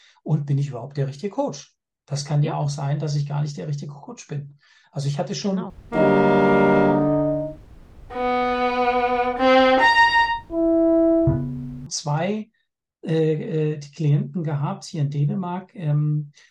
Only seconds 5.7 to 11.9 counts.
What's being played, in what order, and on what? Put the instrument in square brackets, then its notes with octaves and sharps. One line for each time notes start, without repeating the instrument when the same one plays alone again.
[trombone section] D3 D#4 [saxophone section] F#3 G3 A#3
[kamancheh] B3
C4
A#5
[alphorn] E4
[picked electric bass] C#3 B3